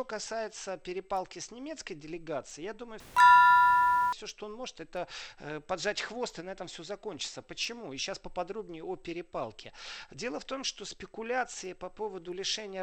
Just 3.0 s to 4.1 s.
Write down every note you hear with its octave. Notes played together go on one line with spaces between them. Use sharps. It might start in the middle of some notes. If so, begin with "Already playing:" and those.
B5 F6 A6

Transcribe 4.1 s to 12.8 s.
все, что он может, это э, поджать хвост, и на этом все закончится. Почему? И сейчас поподробнее о перепалке. Дело в том, что спекуляции по поводу лишения